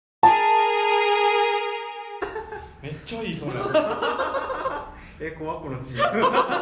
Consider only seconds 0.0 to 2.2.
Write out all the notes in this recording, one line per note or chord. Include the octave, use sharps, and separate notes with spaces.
G#4 A#4 A5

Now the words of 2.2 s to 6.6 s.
めっちゃいいそれ。え怖っこのチーム。